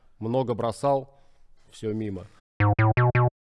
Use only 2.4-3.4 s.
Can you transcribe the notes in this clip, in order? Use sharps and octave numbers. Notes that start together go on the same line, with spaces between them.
G#2
A2
B2
B2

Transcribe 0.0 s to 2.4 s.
Много бросал, все мимо.